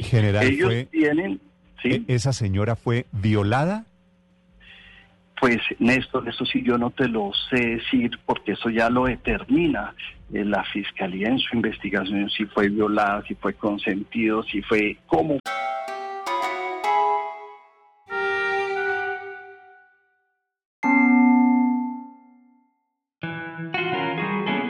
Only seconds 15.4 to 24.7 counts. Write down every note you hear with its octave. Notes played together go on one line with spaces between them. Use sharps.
C#5 E5 F5 G5
G4
F4 C#5 B5 D#6
E4 F#4 C#5 D#6
G#4 E5 B5 C#6
G4 A#4
F#5
B3 C#4 A5 C7
E3
F4 F#4
E3 C#4 F4 A#4
G3 F#4 G#4
A#3 B3 C#4 E4 G#4 A4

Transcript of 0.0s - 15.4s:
General, Ellos tienen... ¿sí? ¿E-, ¿Esa señora fue violada? Pues Néstor, eso sí yo no te lo sé decir porque eso ya lo determina eh, la fiscalía en su investigación si fue violada, si fue consentido, si fue cómo